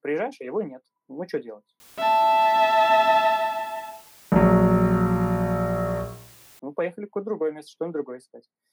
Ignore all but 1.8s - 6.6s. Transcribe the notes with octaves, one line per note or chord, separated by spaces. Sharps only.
E5 A5
A#1 F#3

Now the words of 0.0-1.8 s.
приезжаешь, а его нет. Ну, что делать?